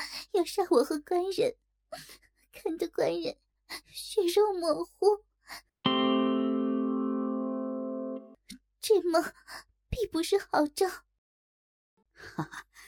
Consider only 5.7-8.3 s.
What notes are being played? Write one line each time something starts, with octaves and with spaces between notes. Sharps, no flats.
A3 C4 G4 C6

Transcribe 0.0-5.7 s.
要杀我和官人，看得官人。”血肉模糊，